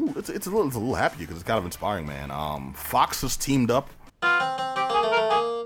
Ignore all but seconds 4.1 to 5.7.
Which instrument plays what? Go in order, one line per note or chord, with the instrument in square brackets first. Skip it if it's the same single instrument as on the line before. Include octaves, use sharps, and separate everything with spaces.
[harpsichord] B3 [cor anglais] F4
[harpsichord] C4
C4
[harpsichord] C4 [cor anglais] G4
[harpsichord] A#3 [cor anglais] G#4
[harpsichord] A3
[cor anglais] A#4
[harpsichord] A3
[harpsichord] A#3 [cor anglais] G#4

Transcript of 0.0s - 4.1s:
it's, it's a little it's a little happy because it's kind of inspiring, man. Um, Fox has teamed up